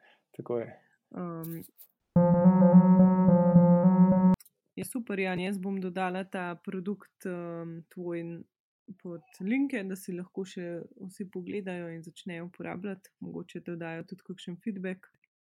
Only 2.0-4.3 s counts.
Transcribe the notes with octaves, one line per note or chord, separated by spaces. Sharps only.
F3
F3
F#3
F3
F#3
F#3
F3
F3
F#3
F#3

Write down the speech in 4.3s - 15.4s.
je super, Jan, jaz bom dodala ta produkt um, tvoj pod linke, da si lahko še vsi pogledajo in začnejo uporabljati, mogoče da dajo tudi kakšen feedback.